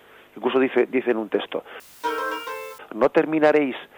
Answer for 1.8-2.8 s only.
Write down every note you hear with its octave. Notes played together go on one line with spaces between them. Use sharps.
A3 C4 D#4 A#4
C5
A#4
A4 C5